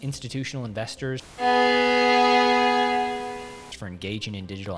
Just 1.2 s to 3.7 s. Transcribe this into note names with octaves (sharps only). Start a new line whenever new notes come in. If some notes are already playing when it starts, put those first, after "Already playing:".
B3 G#4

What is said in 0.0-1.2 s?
institutional investors